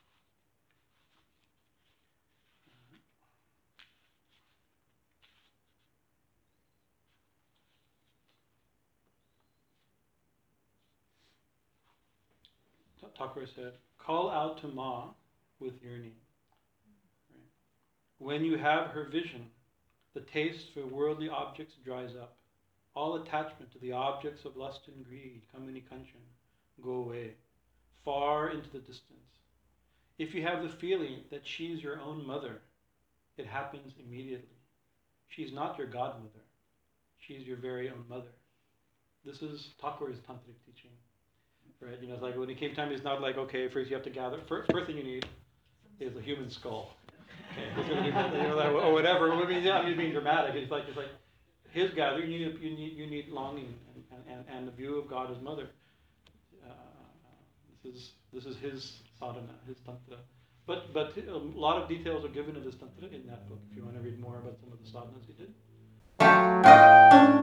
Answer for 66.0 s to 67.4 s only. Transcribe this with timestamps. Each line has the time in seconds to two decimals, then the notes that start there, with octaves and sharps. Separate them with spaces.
66.20 F#3 A3 F4 G4
66.64 A2 F4 D#5 G5
67.11 C#4 D4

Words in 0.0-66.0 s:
Ta- Thakur said, call out to Ma with yearning. Right? When you have her vision, the taste for worldly objects dries up. All attachment to the objects of lust and greed, kamini kanchan, go away, far into the distance. If you have the feeling that she is your own mother, it happens immediately. She is not your godmother. She is your very own mother. This is Thakur's tantric teaching. Right? You know, it's like when it came time, it's not like, okay, first you have to gather. First, first thing you need is a human skull. Okay, you know, like, or whatever. I mean, yeah, you're being dramatic. It's like, it's like his gathering. You need, you need, you need longing and, and, and the view of God as mother. Uh, this is, this is his sadhana, his tantra. But, but a lot of details are given of this tantra in that book. If you want to read more about some of the sadhanas he did,